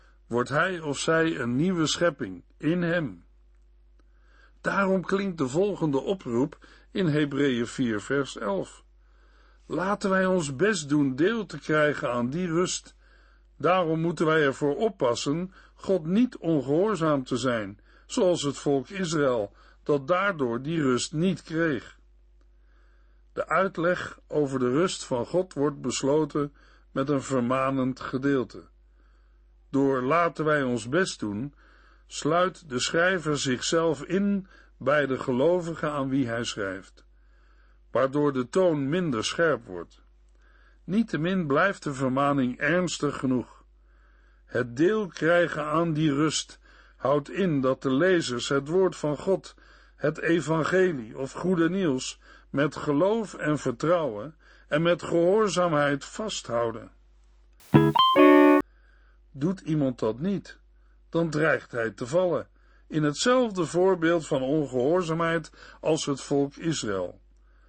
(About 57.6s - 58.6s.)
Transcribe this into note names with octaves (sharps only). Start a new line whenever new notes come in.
D2 E4 G#4
A#5 C6
D4 F#4 C#5 D#5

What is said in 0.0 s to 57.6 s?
wordt hij of zij een nieuwe schepping in hem. Daarom klinkt de volgende oproep in Hebreeën 4 vers 11. Laten wij ons best doen deel te krijgen aan die rust. Daarom moeten wij ervoor oppassen God niet ongehoorzaam te zijn, zoals het volk Israël, dat daardoor die rust niet kreeg. De uitleg over de rust van God wordt besloten met een vermanend gedeelte. Door laten wij ons best doen, sluit de schrijver zichzelf in bij de gelovigen aan wie hij schrijft, waardoor de toon minder scherp wordt. Niettemin blijft de vermaning ernstig genoeg. Het deel krijgen aan die rust houdt in dat de lezers het woord van God, het evangelie of goede nieuws, met geloof en vertrouwen en met gehoorzaamheid vasthouden.